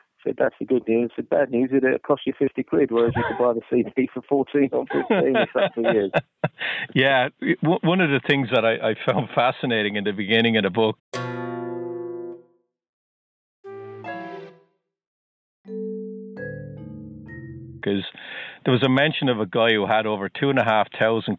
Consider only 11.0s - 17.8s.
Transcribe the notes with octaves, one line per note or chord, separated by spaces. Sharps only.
B2 F3
A2 G4
E3 F#3 E4 G4 C#5 F5 A5
G3 B3 A4
D2 A2 D3 B4 C5 G#6
E2 A3 D#4
F2 C3 E4 A#6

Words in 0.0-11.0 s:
said, that's the good news. said, bad news, is it cost you 50 quid, whereas you could buy the CD for 14 or 15 it's up for years. Yeah, one of the things that I, I, found fascinating in the beginning of the book